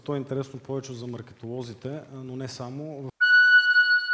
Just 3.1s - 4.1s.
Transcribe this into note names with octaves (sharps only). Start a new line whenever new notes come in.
F#6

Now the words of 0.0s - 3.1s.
то е интересно повече за маркетолозите, но не само.